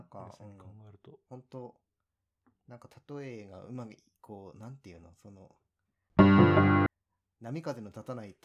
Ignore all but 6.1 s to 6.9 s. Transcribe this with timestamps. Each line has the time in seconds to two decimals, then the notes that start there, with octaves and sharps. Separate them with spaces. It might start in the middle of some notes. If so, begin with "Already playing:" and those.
6.19 G2 G3
6.38 D3 F3
6.57 G2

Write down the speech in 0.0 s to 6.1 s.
なんか考えると。本当なんか例えがうまく、こう、なんていうの、その、